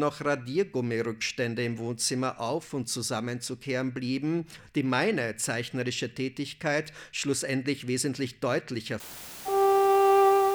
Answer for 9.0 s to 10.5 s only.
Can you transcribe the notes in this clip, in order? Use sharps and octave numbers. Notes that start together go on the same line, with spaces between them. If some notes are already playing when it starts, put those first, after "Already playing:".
G4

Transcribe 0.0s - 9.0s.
noch Radiergummirückstände im Wohnzimmer auf und zusammenzukehren blieben, die meine zeichnerische Tätigkeit schlussendlich wesentlich deutlicher